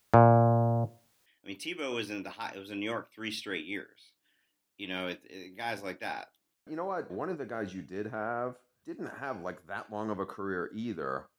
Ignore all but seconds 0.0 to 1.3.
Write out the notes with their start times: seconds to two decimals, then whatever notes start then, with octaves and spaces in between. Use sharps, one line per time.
0.14 A#2